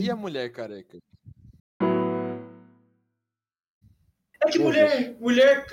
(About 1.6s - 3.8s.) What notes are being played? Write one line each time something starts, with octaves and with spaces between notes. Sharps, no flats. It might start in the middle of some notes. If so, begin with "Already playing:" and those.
A2 F#3 B3 E4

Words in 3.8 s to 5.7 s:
É que mulher, mulher.